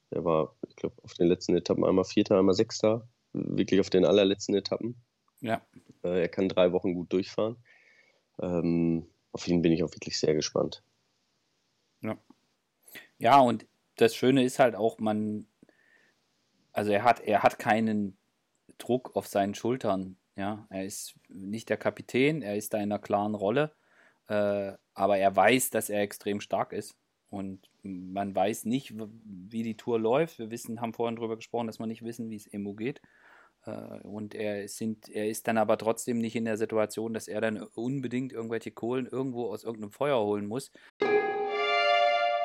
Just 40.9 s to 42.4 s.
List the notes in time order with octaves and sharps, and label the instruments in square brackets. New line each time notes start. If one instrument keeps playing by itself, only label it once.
[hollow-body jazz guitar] G#4 G5
[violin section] D5 F5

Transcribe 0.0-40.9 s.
Er war, ich glaube, auf den letzten Etappen einmal Vierter, einmal Sechster. Wirklich auf den allerletzten Etappen. Ja. Äh, er kann drei Wochen gut durchfahren. Ähm, auf ihn bin ich auch wirklich sehr gespannt. Ja. Ja, und das Schöne ist halt auch, man, also er hat, er hat keinen Druck auf seinen Schultern. Ja, er ist nicht der Kapitän, er ist da in einer klaren Rolle, äh, aber er weiß, dass er extrem stark ist. Und man weiß nicht, wie die Tour läuft. Wir wissen, haben vorhin darüber gesprochen, dass wir nicht wissen, wie es Emo geht. Äh, und er, sind, er ist dann aber trotzdem nicht in der Situation, dass er dann unbedingt irgendwelche Kohlen irgendwo aus irgendeinem Feuer holen muss,